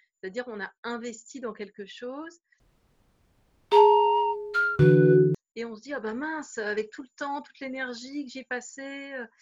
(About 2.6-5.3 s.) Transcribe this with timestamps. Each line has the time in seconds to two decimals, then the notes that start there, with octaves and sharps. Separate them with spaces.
3.72 G#4 A5 A#5
4.54 F6
4.79 D3 E3 F#4 B4